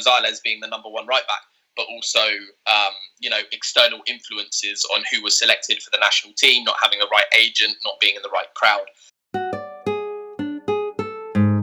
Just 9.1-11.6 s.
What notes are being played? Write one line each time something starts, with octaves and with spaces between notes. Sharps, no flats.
F#4
D5
G#4
D4
G#4
A4
G#2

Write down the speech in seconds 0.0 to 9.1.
Rosales being the number one right back, but also um, you know external influences on who was selected for the national team, not having a right agent, not being in the right crowd.